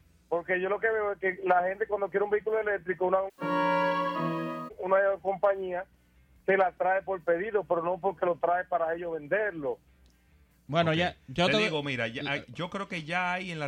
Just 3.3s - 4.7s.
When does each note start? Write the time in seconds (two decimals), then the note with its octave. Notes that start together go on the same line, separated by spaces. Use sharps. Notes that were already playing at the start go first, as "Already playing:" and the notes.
3.42 F3 D4 A#4 C#5 B5
4.16 E3 B3 E4 D#5